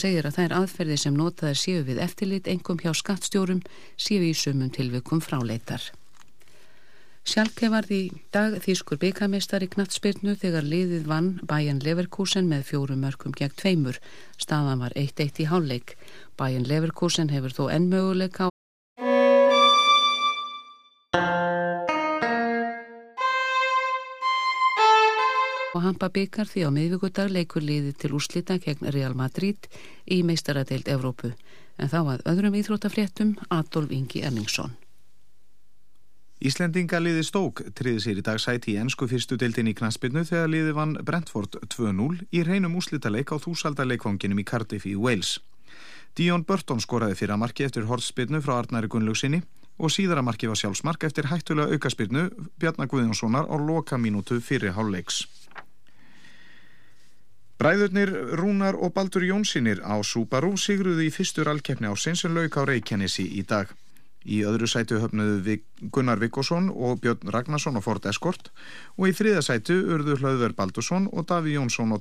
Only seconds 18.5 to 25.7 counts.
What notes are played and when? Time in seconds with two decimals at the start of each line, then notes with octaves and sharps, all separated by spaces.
19.00 B3 C#5
19.53 D6
21.14 F3
21.89 D#4
22.22 A#3
23.19 C5
24.22 C6
24.77 A4
25.19 C5